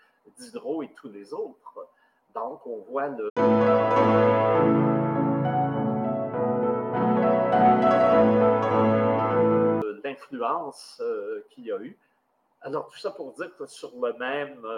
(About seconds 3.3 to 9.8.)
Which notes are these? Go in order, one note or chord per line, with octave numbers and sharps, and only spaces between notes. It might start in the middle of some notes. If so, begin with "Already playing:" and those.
A2 A3 B4
C#5
E5
B4
A2 A3 C#5
C#3 E3 A3 A4
C#3 E3 A3 C#5
F#5
B2 A3 C#5
E5
B2 A3 B4
A4
B2 F#3 A3 B4
C#5
E5
B2 F#3 A3 F#5
E5
C#5
E5
A2 A3 B4
A4
C#5
A2 A3 B4
A4
A2 E3 A3 B4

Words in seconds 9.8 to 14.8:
l'influence qu'il y a eu. Alors, tout ça pour dire que sur le même